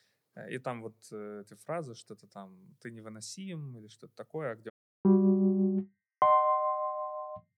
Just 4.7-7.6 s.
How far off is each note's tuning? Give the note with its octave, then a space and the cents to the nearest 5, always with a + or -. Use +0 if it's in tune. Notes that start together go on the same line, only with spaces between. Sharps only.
G3 +0 F#4 +0
D#5 -30 F#5 +35 C6 +0